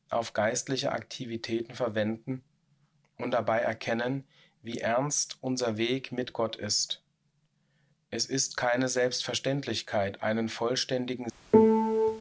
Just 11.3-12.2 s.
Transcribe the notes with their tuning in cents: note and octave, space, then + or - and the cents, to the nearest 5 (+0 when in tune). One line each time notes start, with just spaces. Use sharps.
A3 +5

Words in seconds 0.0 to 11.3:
auf geistliche Aktivitäten verwenden und dabei erkennen, wie ernst unser Weg mit Gott ist. Es ist keine Selbstverständlichkeit, einen vollständigen